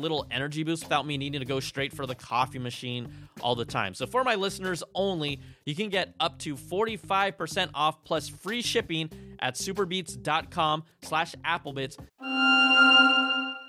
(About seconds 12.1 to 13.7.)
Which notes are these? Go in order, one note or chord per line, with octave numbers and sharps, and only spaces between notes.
C4 F6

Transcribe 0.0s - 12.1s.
little energy boost without me needing to go straight for the coffee machine all the time. So for my listeners only, you can get up to 45% off plus free shipping at superbeets.com slash applebits.